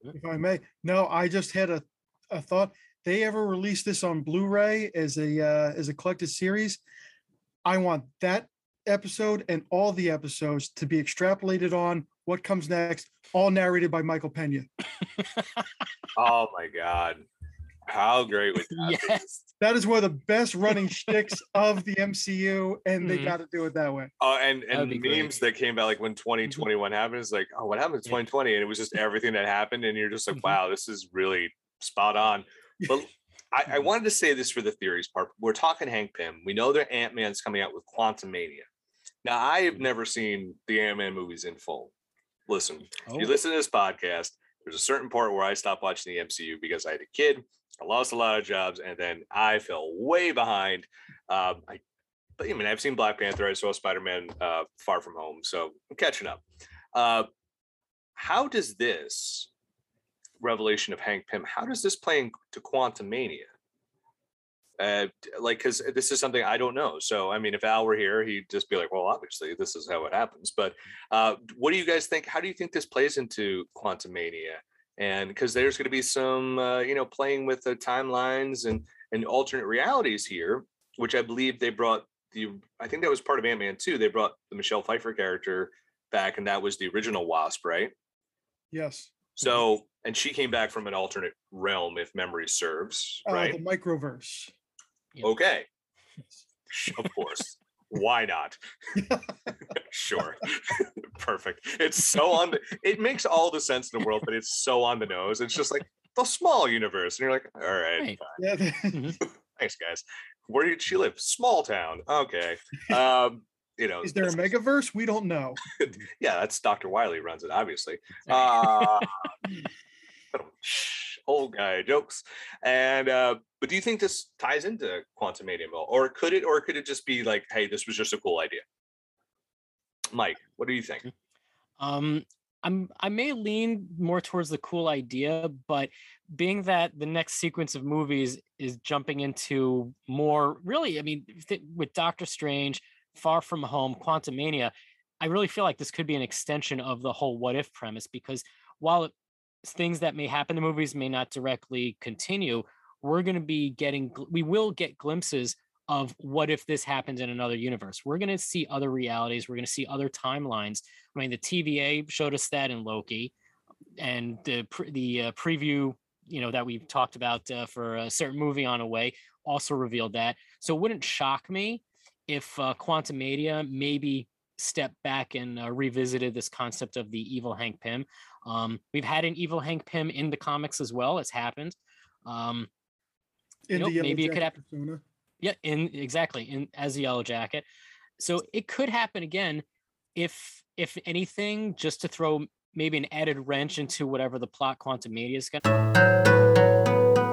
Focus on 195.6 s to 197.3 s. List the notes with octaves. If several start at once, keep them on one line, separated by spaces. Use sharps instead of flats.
A2 E5
F#3 C5
A2 B4
F#3
B3
B3